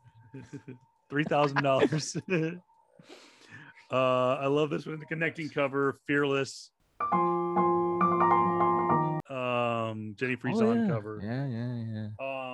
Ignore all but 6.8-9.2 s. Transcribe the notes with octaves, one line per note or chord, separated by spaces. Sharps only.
D6
F3 G#5 C6
F3 G#5 C6
F3 D6
C6
A#5 D6
G#5 C6
F3
G#5 C6
C6
D#3 A#5 D6